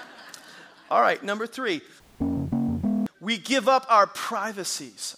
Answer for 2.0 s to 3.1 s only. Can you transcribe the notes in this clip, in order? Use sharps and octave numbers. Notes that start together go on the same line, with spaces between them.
F2 A#3 C#4
C#3
C#3 A#3 C#4
F2
G#3 B3